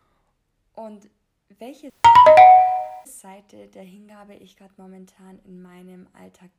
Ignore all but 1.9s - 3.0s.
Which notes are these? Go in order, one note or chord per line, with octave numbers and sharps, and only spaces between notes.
A#5
B5
D#5
F#5